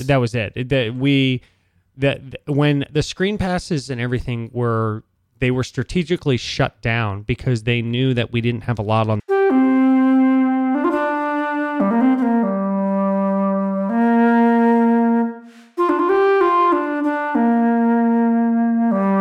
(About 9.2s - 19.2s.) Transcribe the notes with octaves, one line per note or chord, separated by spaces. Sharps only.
G4
C4
D4
F4
D4
G3
A#3
C4
C4
A#3
G3
A#3
F4
D4
F4
G4
F4
D4
D4
A#3
G3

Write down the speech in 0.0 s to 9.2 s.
it. that was it. It- That we that when the screen passes and everything were they were strategically shut down because they knew that we didn't have a lot on